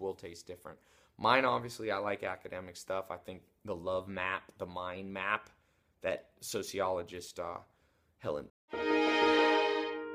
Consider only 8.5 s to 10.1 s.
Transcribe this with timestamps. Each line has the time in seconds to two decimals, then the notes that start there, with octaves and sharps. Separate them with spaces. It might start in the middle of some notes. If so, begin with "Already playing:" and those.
8.73 D#4 G#4 A#4 D#5
8.90 A#4
9.07 A#4
9.22 A#4
9.32 C5
9.39 A#4